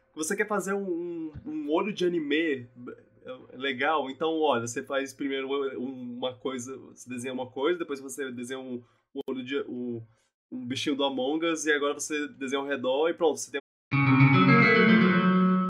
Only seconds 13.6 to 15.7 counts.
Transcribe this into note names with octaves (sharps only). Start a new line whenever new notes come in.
C#3
C3
C#3
F#3
A#3
A3
F#3
F3
F#3